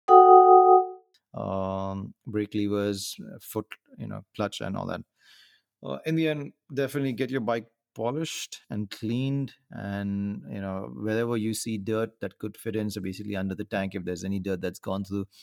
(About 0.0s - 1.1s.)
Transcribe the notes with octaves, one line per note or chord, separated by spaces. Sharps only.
F#4 A4 F#5 G5 D#6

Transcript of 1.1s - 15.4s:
um, brake levers, foot, you know, clutch, and all that. Uh, in the end, definitely get your bike polished and cleaned and you know wherever you see dirt that could fit in so basically under the tank if there's any dirt that's gone through